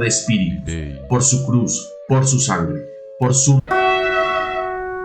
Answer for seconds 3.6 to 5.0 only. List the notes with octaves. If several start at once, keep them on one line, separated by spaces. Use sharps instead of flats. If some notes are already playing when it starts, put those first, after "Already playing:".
F#4 E5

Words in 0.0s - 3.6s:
de espíritu, por su cruz, por su sangre, por su